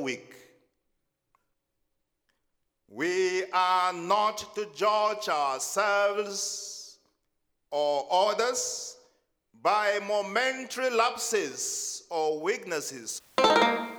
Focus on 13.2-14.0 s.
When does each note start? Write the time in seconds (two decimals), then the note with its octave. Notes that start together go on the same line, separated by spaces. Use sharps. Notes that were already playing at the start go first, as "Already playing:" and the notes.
13.38 C4
13.44 A4
13.50 D#4
13.56 A#4
13.62 A#3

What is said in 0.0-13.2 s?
weak. We are not to judge ourselves or others by momentary lapses or weaknesses